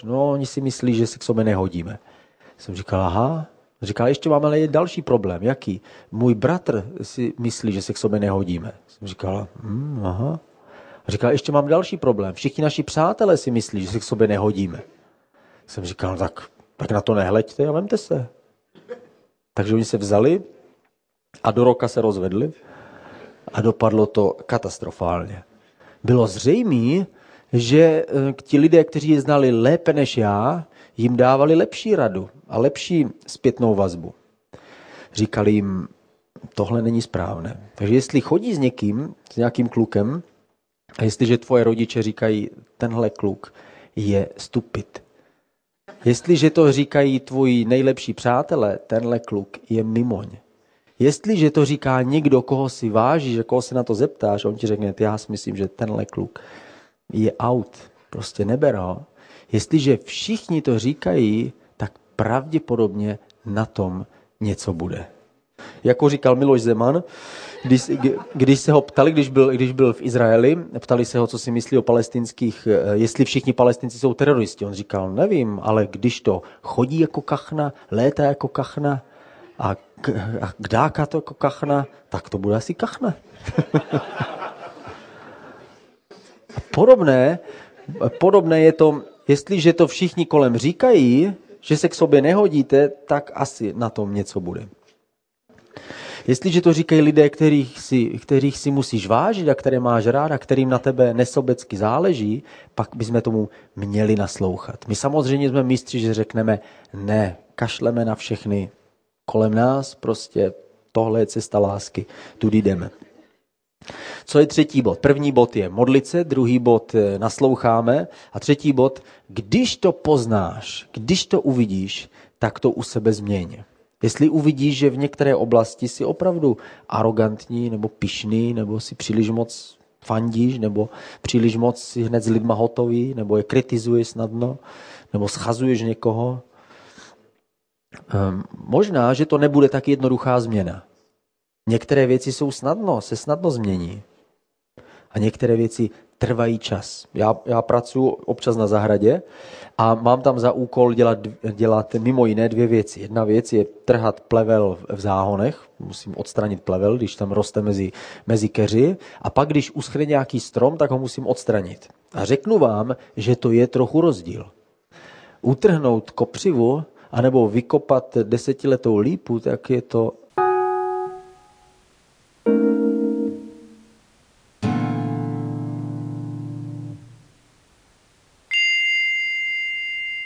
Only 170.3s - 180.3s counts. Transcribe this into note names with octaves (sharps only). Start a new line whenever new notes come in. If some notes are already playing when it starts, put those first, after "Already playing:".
F#4 F#5 G#5 D#6
A3 A#3 C#4 D#4 A#4
A#2 D3 E3 A3 B3
C7 F7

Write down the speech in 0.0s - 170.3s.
No, oni si myslí, že se k sobě nehodíme. Jsem říkal, aha. Říkal, ještě máme ale další problém. Jaký? Můj bratr si myslí, že se k sobě nehodíme. Jsem říkal, hm, aha. Říkal, ještě mám další problém. Všichni naši přátelé si myslí, že se k sobě nehodíme. Jsem říkal, tak, tak na to nehleďte a vemte se. Takže oni se vzali a do roka se rozvedli a dopadlo to katastrofálně. Bylo zřejmé, že eh, ti lidé, kteří je znali lépe než já, jim dávali lepší radu a lepší zpětnou vazbu. Říkali jim, tohle není správné. Takže jestli chodí s někým, s nějakým klukem, a jestliže tvoje rodiče říkají, tenhle kluk je stupid, Jestliže to říkají tvoji nejlepší přátelé, tenhle kluk je mimoň. Jestliže to říká někdo, koho si vážíš, že koho se na to zeptáš, on ti řekne, já si myslím, že tenhle kluk je out, prostě neber ho. Jestliže všichni to říkají, pravděpodobně na tom něco bude. Jako říkal Miloš Zeman, když, když se ho ptali, když byl, když byl v Izraeli, ptali se ho, co si myslí o palestinských, eh, jestli všichni palestinci jsou teroristi. On říkal, nevím, ale když to chodí jako kachna, létá jako kachna a, k, a kdáka to jako kachna, tak to bude asi kachna. podobné, podobné je to, jestliže to všichni kolem říkají, že se k sobě nehodíte, tak asi na tom něco bude. Jestliže to říkají lidé, kterých si, kterých si musíš vážit a které máš rád a kterým na tebe nesobecky záleží, pak bychom tomu měli naslouchat. My samozřejmě jsme mistři, že řekneme ne, kašleme na všechny kolem nás, prostě tohle je cesta lásky, tudy jdeme. Co je třetí bod? První bod je modlit se, druhý bod eh, nasloucháme a třetí bod, když to poznáš, když to uvidíš, tak to u sebe změň. Jestli uvidíš, že v některé oblasti si opravdu arrogantní nebo pišný, nebo si příliš moc fandíš, nebo příliš moc si hned s lidma hotový, nebo je kritizuješ snadno, nebo schazuješ někoho, um, možná, že to nebude tak jednoduchá změna. Některé věci jsou snadno, se snadno změní. A některé věci trvají čas. Já, já pracuji občas na zahradě a mám tam za úkol dělat, dělat mimo jiné dvě věci. Jedna věc je trhat plevel v záhonech, musím odstranit plevel, když tam roste mezi, mezi keři, a pak, když uschne nějaký strom, tak ho musím odstranit. A řeknu vám, že to je trochu rozdíl. Utrhnout kopřivu anebo vykopat desetiletou lípu, tak je to